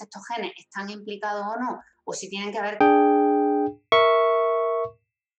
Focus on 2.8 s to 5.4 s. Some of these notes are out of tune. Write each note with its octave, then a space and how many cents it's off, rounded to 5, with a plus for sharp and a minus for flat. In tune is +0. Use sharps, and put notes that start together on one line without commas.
D4 +0 G#4 +0 G5 +0
A#4 +0 E5 -5 C#6 +0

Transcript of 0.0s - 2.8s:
estos genes están implicados o no, o si tienen que ver